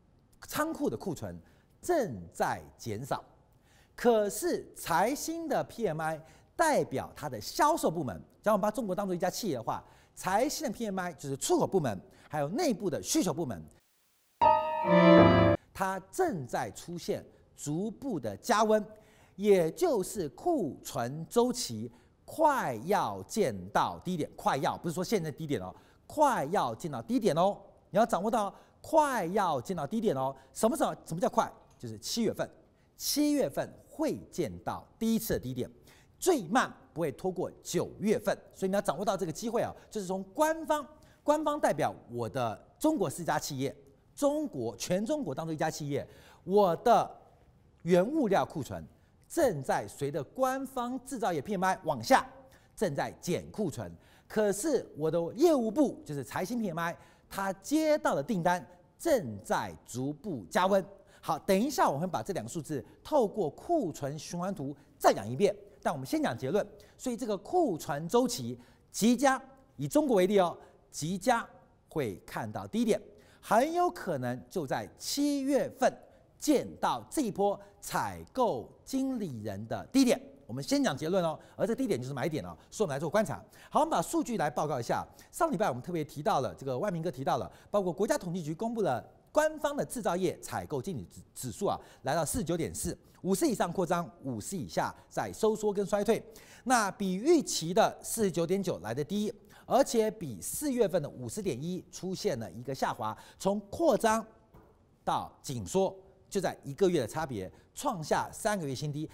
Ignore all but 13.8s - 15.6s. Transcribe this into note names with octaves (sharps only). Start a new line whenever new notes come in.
D#5 A5 A#5
F3 E4 D5
G#1 D#2 F4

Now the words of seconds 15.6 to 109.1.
它正在出现逐步的加温。也就是库存周期快要见到低点，快要不是说现在低点哦，快要见到低点哦。你要掌握到快要见到低点哦。什么时候？什么叫快？就是七月份，七月份会见到第一次的低点，最慢不会拖过九月份。所以你要掌握到这个机会啊，就是从官方，官方代表我的中国四家企业，中国全中国当中一家企业，我的原物料库存。正在随着官方制造业 PMI 往下，正在减库存。可是我的业务部就是财新 PMI，它接到的订单正在逐步加温。好，等一下我们把这两个数字透过库存循环图再讲一遍。但我们先讲结论。所以这个库存周期即将以中国为例哦，即将会看到低点，很有可能就在七月份。见到这一波采购经理人的低点，我们先讲结论哦，而这低点就是买点哦，所以我们来做观察。好，我们把数据来报告一下。上礼拜我们特别提到了这个万明哥提到了，包括国家统计局公布了官方的制造业采购经理指指数啊，来到四十九点四，五十以上扩张，五十以下在收缩跟衰退。那比预期的四十九点九来得低，而且比四月份的五十点一出现了一个下滑，从扩张到紧缩。就在一个月的差别，创下三个月新低。